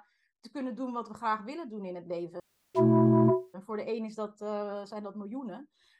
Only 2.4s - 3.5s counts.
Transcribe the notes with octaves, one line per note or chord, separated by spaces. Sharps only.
B2 A3 E4